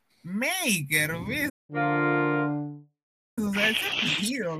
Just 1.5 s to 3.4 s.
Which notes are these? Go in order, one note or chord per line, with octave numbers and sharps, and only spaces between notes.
D3 F3 A#3 F4 A#4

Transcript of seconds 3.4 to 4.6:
O sea, ese apellido.